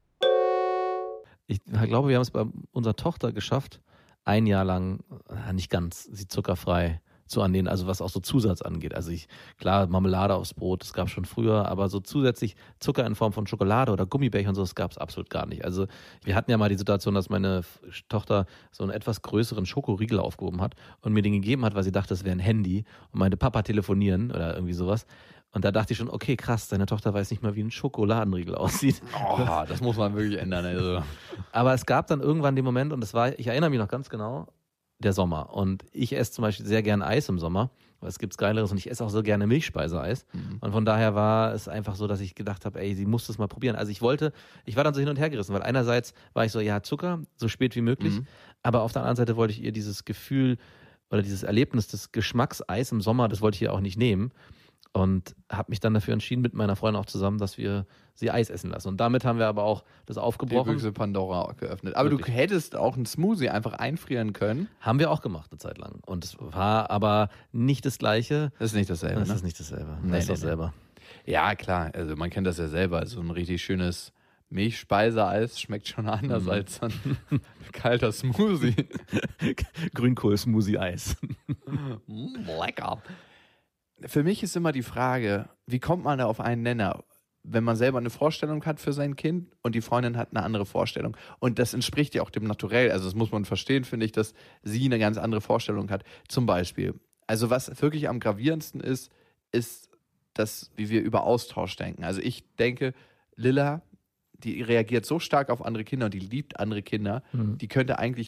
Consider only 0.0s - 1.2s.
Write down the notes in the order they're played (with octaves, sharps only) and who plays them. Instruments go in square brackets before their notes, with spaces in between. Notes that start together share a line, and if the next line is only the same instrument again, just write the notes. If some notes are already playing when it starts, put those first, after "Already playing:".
[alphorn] F#4 [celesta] A4 C#5 [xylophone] C5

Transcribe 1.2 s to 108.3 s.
ich glaube, wir haben es bei unserer Tochter geschafft, ein Jahr lang, äh, nicht ganz, sie zuckerfrei zu ernähren, also was auch so Zusatz angeht. Also ich, klar, Marmelade aufs Brot, das gab schon früher, aber so zusätzlich Zucker in Form von Schokolade oder Gummibärchen und so, das gab es absolut gar nicht. Also wir hatten ja mal die Situation, dass meine Tochter so einen etwas größeren Schokoriegel aufgehoben hat und mir den gegeben hat, weil sie dachte, das wäre ein Handy und meinte, Papa telefonieren oder irgendwie sowas. Und da dachte ich schon, okay, krass, deine Tochter weiß nicht mal, wie ein Schokoladenriegel aussieht. Oh, das muss man wirklich ändern. Also. Aber es gab dann irgendwann den Moment, und das war, ich erinnere mich noch ganz genau, der Sommer. Und ich esse zum Beispiel sehr gerne Eis im Sommer. Was gibt's Geileres? Und ich esse auch so gerne Milchspeiseeis. Und von daher war es einfach so, dass ich gedacht habe, ey, sie muss das mal probieren. Also ich wollte, ich war dann so hin und her gerissen, weil einerseits war ich so, ja, Zucker, so spät wie möglich. Aber auf der anderen Seite wollte ich ihr dieses Gefühl oder dieses Erlebnis des Geschmacks Eis im Sommer, das wollte ich ihr auch nicht nehmen. Und habe mich dann dafür entschieden, mit meiner Freundin auch zusammen, dass wir sie Eis essen lassen. Und damit haben wir aber auch das Die aufgebrochen. Büchse Pandora geöffnet. Aber Wirklich. du hättest auch einen Smoothie einfach einfrieren können. Haben wir auch gemacht eine Zeit lang. Und es war aber nicht das Gleiche. Das ist nicht dasselbe. Das ne? ist nicht dasselbe. Nee, nee, doch nee. selber. Ja, klar. Also man kennt das ja selber. So ein richtig schönes Milchspeiseeis schmeckt schon anders Mhm. als ein kalter Smoothie. Grünkohl-Smoothie-Eis. Mm, lecker. Für mich ist immer die Frage, wie kommt man da auf einen Nenner? Wenn man selber eine Vorstellung hat für sein Kind und die Freundin hat eine andere Vorstellung. Und das entspricht ja auch dem Naturell. Also das muss man verstehen, finde ich, dass sie eine ganz andere Vorstellung hat. Zum Beispiel. Also was wirklich am gravierendsten ist, ist das, wie wir über Austausch denken. Also ich denke, Lilla, die reagiert so stark auf andere Kinder und die liebt andere Kinder, die könnte eigentlich